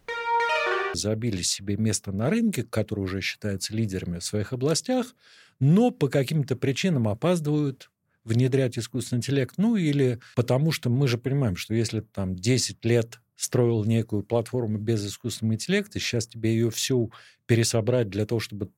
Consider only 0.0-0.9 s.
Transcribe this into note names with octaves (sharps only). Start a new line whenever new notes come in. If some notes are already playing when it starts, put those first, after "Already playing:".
A#4
A#4
D#5
D5
F#4
G4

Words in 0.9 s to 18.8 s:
забили себе место на рынке, которые уже считаются лидерами в своих областях, но по каким-то причинам опаздывают внедрять искусственный интеллект. Ну, или потому что мы же понимаем, что если там 10 лет строил некую платформу без искусственного интеллекта, сейчас тебе ее всю пересобрать для того, чтобы